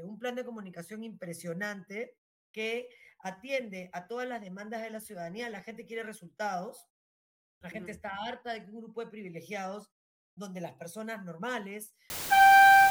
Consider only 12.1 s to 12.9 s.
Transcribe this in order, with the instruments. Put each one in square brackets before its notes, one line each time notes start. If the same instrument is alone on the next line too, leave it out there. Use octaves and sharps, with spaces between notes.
[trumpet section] G5